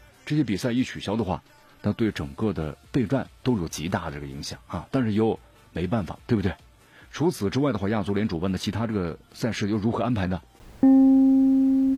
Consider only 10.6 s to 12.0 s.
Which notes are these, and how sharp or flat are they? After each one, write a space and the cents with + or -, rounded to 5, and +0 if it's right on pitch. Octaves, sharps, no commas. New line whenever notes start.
C4 +35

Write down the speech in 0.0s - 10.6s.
这些比赛一取消的话，那对整个的备战都有极大的这个影响啊。但是又没办法，对不对？除此之外的话，亚足联主办的其他这个赛事又如何安排呢？